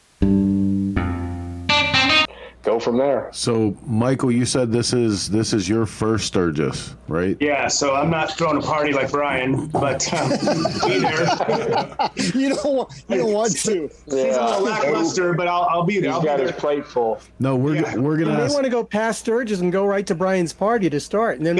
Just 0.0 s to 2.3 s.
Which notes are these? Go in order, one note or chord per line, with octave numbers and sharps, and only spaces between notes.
G2
F2
D4
C4
D#4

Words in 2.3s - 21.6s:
go from there. So, Michael, you said this is this is your first Sturgis, right? Yeah, so I'm not throwing a party like Brian, but um, be there. you don't want, you don't want to. Seems a little lackluster, but I'll, I'll be there. He's I'll be got his there. plate full. No, we're Yeah. we're gonna may ask. want to go past Sturgis and go right to Brian's party to start, and then